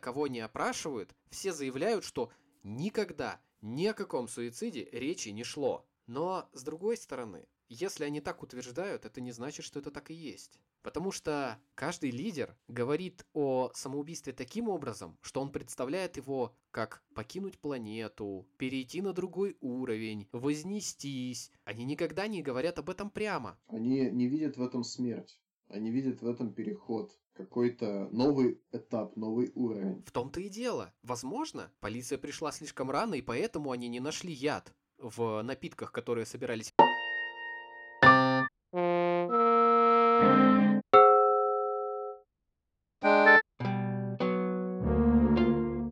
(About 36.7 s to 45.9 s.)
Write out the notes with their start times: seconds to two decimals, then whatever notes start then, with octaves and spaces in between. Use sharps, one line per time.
36.79 A#5
38.03 C3 D6 A6
38.74 F3
39.30 A#3 E6
40.19 D3 G#3 C4
40.93 G#4 C5 F#5 E6
43.03 G#3 D4 G5
43.26 A4
43.60 B2 G3
44.20 F#3 B3
44.80 D2 A#3
45.37 F4 F5